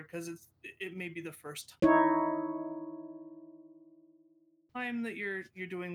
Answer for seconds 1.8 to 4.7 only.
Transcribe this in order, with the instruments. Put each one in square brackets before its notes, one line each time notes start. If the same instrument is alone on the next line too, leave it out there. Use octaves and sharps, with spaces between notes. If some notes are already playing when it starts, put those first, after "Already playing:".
[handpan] D#4 E4 C#5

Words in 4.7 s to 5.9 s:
time that you're you're doing